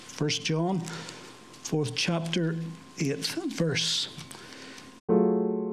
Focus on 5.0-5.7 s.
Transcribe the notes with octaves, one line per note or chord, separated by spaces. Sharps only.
F#3 A3 F4 G#4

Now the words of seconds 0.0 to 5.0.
1 John, fourth chapter, eighth verse.